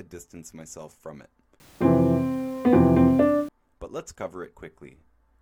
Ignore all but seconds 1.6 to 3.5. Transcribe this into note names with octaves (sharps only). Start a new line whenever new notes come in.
F2 C3 E3 C4
B3
F2 C3 E3 C4
C4
D4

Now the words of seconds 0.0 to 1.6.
distance myself from it.